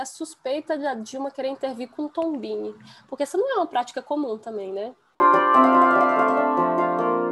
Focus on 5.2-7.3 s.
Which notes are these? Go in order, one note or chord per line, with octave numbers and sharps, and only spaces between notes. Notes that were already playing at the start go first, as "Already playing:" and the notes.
Already playing: D4 F4 G4 C5
G3 D5
C4 E5
F5
F4 E5
F5
G3 E5
F5
E5
A3 F5
E5
D4
F3
F4 F5
A#3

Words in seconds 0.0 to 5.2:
a suspeita da Dilma querer intervir com Tombini, porque essa não é uma prática comum também, né?